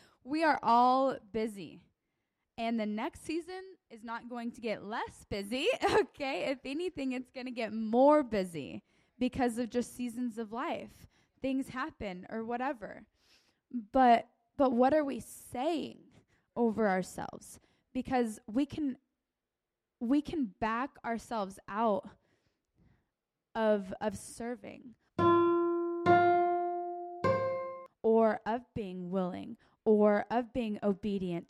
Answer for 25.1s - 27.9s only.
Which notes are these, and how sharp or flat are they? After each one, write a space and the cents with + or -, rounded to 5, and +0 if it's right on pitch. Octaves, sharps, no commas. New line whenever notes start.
F4 -30
F4 +10
C5 +15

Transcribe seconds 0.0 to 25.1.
We are all busy. And the next season is not going to get less busy, okay? If anything, it's going to get more busy because of just seasons of life. Things happen or whatever. But but what are we saying over ourselves? Because we can we can back ourselves out of of serving